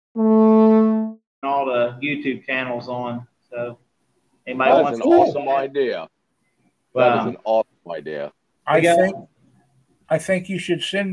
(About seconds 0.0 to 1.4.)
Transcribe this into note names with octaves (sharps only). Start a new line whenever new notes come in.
A3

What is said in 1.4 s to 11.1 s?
all the YouTube channels on. So anybody That's wants an to awesome idea. That is Well, an awesome idea. I got- think I think you should send